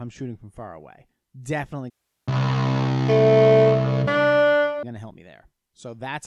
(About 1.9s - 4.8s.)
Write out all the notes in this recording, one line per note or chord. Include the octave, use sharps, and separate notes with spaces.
C2
A3
D4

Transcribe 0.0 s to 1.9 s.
I'm shooting from far away. Definitely